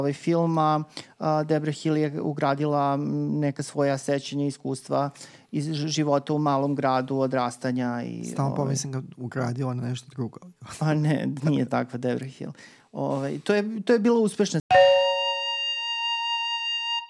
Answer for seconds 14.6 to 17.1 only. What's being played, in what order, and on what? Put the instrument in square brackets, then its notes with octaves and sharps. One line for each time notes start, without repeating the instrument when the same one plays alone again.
[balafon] C#5 F#5 [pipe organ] A#5